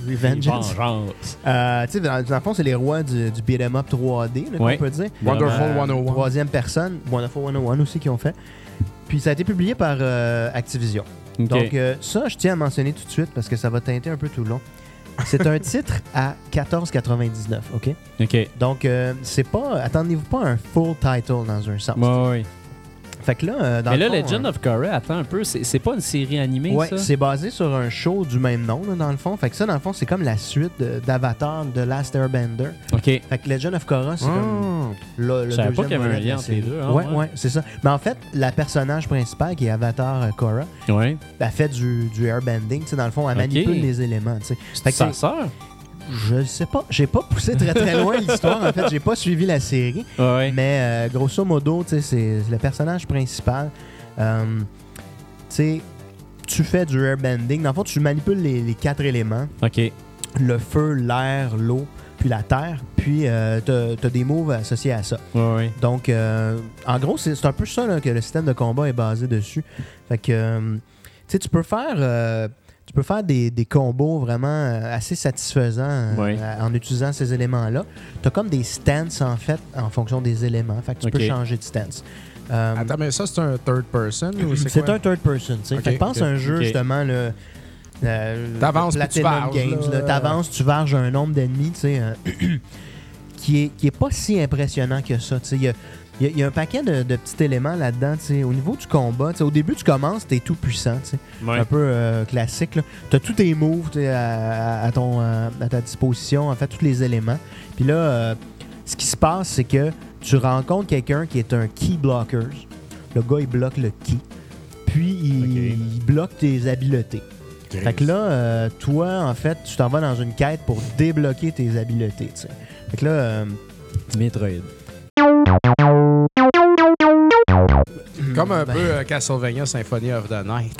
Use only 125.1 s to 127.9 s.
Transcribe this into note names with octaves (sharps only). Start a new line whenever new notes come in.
D4
F#2
B2
D3
C4
F4
E4
D#4
A#4
F#2
C#2